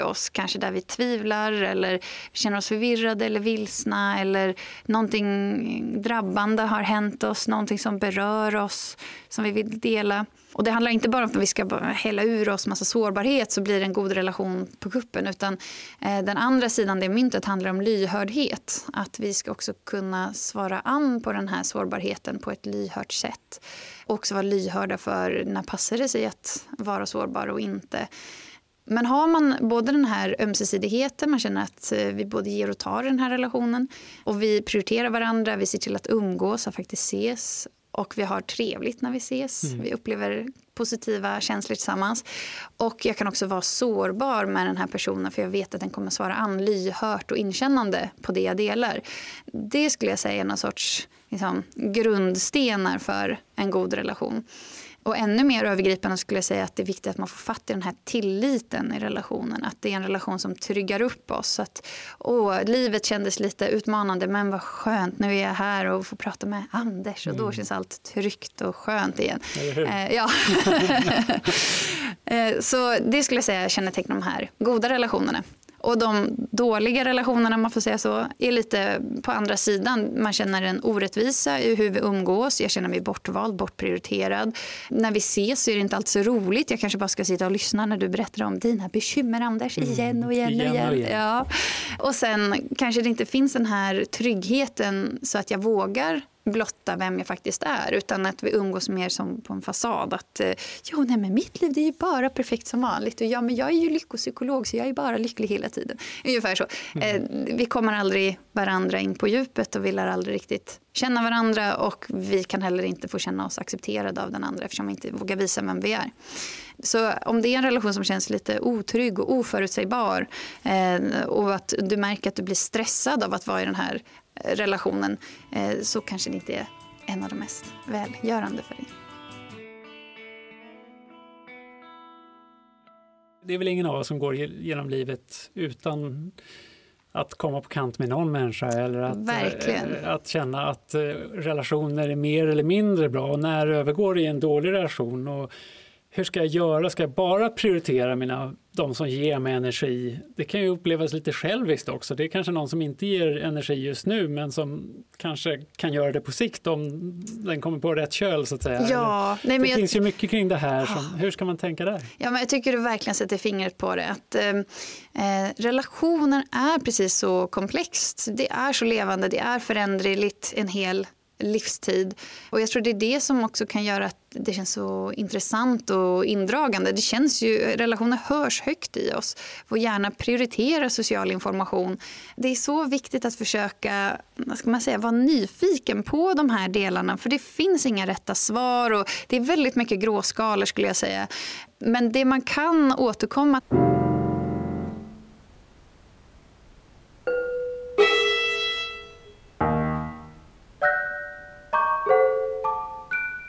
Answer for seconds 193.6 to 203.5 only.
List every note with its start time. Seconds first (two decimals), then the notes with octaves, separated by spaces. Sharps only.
193.71 F1 C3 D#3 F#3 G3 F5
197.27 B4
197.98 G#4 A#4 E5
199.61 D#2
200.82 D5 F#5 E6 F#6 G6 A#6
201.73 D#5 A#5 C#6 D6 G6
202.06 G#4 A4 C5 F#5
202.64 A5 D6
203.11 F#6 D7